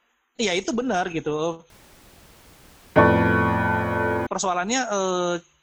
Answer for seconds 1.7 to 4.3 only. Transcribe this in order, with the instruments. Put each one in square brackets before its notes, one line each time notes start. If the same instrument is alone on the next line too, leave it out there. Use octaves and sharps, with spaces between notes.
[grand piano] F2 A2 B3 D5 A5 C#6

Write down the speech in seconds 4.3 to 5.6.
Persoalannya eh,